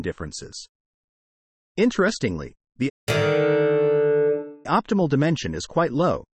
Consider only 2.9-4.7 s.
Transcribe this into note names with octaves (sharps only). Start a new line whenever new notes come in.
D3 D#3